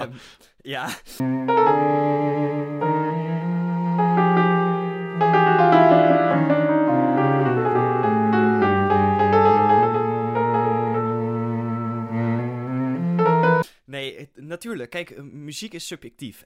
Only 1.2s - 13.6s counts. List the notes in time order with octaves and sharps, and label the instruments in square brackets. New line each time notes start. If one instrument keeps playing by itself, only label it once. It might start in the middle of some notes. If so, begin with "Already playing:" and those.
Already playing: [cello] C3
[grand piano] A#4
A4
[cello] D3 [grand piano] G#4
[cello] D#3 [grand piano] A#4
[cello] E3
F3
[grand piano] G#4
G4
G4
[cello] E3
[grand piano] G#4
G4
F#4
F4
E4
D4
D4
[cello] D#3 [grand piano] C#4
[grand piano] D4
D#4
[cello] C3 [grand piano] F4
[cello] C#3 [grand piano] G4
[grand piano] G4
[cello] B2 [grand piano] F#4
[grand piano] A4
G#4
[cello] B2 [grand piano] G4
[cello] A2 [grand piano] G#4
[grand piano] F#4
[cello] G2 [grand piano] G4
[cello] G2 [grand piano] G#4
[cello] G2 [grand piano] G#4
[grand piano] A4
[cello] G#2 [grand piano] G#4
[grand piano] A4
G#4
[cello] A#2
[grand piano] A4
G#4
A#4
G#4
A4
A4
[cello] A#2
B2
C3
F3
[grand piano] A4
[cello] E3 [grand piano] A#4
[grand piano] B4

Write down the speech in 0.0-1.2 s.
Ehm, ja,